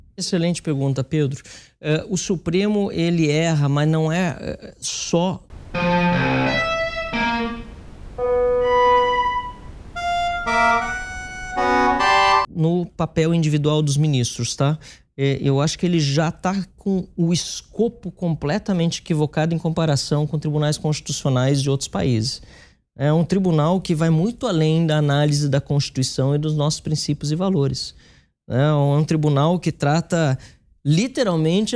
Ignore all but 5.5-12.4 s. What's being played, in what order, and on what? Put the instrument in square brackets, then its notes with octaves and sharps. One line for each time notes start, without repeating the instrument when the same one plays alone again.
[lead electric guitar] F3
C2
E5
A#3
[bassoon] B3
[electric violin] B5
[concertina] F5
A#3 A#4 E5 D6
F#5
B3 C#4 F#4
G4 D5 A5 B5 C6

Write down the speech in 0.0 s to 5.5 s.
Excelente pergunta, Pedro. Uh, o Supremo ele erra, mas não é uh, só